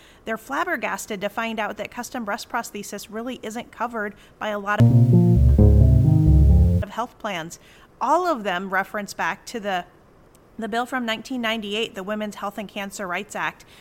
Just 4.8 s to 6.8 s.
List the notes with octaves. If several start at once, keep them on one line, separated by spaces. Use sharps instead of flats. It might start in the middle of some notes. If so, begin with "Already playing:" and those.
Already playing: A#2
C3
F3
C#2
C#2 G#2
C3
D#3
C#2
F2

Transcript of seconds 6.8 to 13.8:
of health plans. All of them reference back to the the bill from 1998, the Women's Health and Cancer Rights Act,